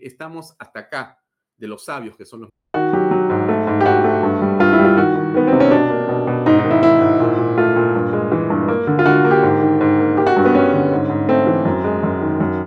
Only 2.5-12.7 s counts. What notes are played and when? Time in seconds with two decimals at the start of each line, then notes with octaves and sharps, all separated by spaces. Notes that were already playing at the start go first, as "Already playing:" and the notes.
2.74 D#3 F#4
2.93 F#3 G4
3.11 F#3
3.30 G#2
3.49 A3
3.67 G#2
3.81 G4
3.86 G#2 F#4
4.04 A3
4.23 G2
4.42 G3
4.60 G2 F4
4.73 E4
4.79 G3
4.85 F4
4.97 D#3 F#4
5.15 D#3
5.34 D#3 B3
5.48 C4
5.53 C3
5.60 C#4
5.71 B2 D4
5.90 A#3
6.09 B2
6.27 B2
6.46 G#2 D#4
6.58 D#4
6.64 D#3
6.70 E4
6.83 D#3 E4
7.02 G#2
7.20 A#2
7.38 A#2
7.57 A3 F4
7.76 A#2
7.95 G2
8.13 G#3
8.32 E3
8.50 G2
8.68 A#3
8.87 D3
8.99 F4
9.06 D3 F#4
9.25 A#3
9.31 G4
9.43 G#2
9.62 D#3
9.81 G#2
9.98 A#3
10.17 A#3 G4
10.27 F#4
10.36 G2
10.45 B3
10.55 G3 C#4
10.73 D3
10.92 G#2
11.10 G#2
11.29 A3 C4
11.47 E3
11.65 F#2
11.84 G#3
12.03 F#2
12.21 D#3
12.40 F#2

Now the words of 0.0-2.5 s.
estamos hasta acá de los sabios que son los